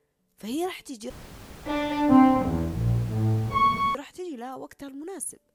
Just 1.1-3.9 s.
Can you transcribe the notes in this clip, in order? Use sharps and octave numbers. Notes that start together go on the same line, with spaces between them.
D4
C4
E2
A#1
A2
C#6